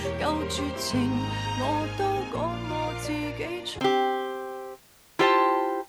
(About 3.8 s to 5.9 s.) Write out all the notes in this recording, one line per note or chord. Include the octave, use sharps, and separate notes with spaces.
C4 G4
E4 F4 G4 C5 G5 A5